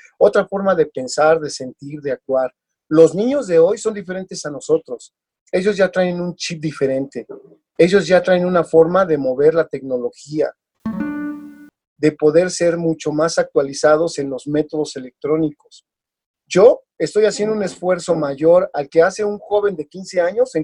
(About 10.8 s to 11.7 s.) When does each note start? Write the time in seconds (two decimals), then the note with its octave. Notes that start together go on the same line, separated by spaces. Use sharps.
10.86 A3
10.93 F#3
11.00 D4